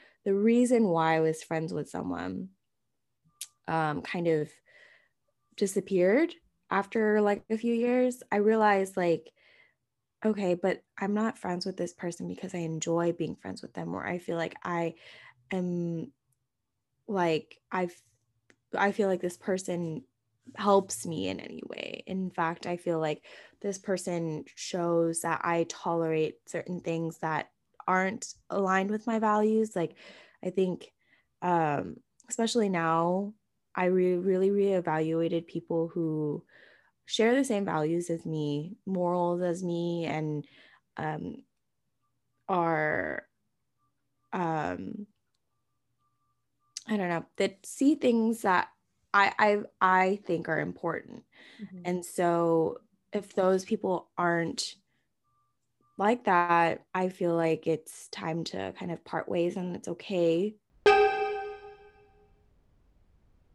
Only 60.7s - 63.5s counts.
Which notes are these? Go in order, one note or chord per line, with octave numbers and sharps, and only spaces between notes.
G#4 G5 E7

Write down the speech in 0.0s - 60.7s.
the reason why I was friends with someone um, kind of disappeared after like a few years. I realized like, okay, but I'm not friends with this person because I enjoy being friends with them, or I feel like I am like I've I feel like this person helps me in any way. In fact, I feel like this person shows that I tolerate certain things that aren't aligned with my values. Like, I think, um, especially now, I re- really reevaluated people who share the same values as me, morals as me, and um, are um I don't know, that see things that I I I think are important. Mm-hmm. And so if those people aren't like that, I feel like it's time to kind of part ways and it's okay.